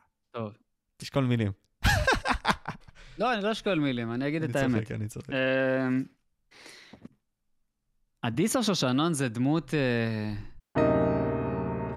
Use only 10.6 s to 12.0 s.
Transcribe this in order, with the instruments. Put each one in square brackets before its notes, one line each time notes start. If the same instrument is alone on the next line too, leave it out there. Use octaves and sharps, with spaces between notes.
[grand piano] D1 F#2 C3 A#3 D#4 D#5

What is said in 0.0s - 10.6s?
טוב. תשקול מילים. לא, אני לא אשקול מילים, אני אגיד אני את האמת. צוחק, אני צוחק. אדיסו שושנון זה דמות, אה,